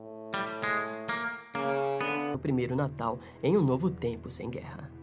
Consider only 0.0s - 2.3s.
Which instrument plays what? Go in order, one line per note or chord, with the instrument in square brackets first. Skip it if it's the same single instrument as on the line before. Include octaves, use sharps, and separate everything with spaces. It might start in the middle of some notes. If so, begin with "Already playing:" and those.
Already playing: [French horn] A2
[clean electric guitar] G3
G#3
A#3
[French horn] C#3 [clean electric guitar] A#3
[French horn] D3 [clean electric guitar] B3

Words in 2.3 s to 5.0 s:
o primeiro Natal em um novo tempo sem guerra.